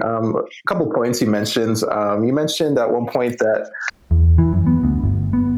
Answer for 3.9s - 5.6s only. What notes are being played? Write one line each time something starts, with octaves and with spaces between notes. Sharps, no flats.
E2
E3
F#2
B3
D2
G1
B3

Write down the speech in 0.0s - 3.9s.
Um, a couple points you mentioned. Um, you mentioned at one point that